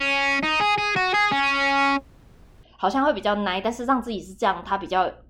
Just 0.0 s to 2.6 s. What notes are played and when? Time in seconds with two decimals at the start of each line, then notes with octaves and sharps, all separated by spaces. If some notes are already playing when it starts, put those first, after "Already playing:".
Already playing: C#4
0.43 D#4
0.60 G#4
0.78 G#4
0.96 F#4
1.14 G#4
1.31 C#4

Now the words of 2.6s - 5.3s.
好像会比较奶，但是让自己是这样，他比较